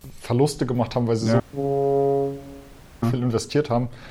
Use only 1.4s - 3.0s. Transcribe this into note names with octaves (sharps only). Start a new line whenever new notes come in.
C#3